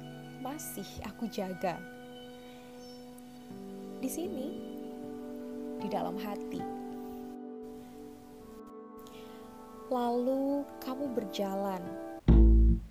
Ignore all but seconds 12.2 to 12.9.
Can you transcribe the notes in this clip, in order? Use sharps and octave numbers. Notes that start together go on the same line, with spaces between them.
A1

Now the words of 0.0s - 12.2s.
masih aku jaga. Di sini, di dalam hati. Lalu kamu berjalan,